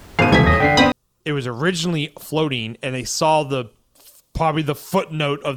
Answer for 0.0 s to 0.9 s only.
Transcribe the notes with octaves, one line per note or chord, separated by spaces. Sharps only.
G#1 B2 F5 D#7
D#1 C#2 C3 E3 G#6 B6
E2 C#5 D#6 A#6
D3 G5 B6 C7
B3 C4 D4 B5 D#6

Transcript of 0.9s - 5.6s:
it was originally floating, and they saw the probably the footnote of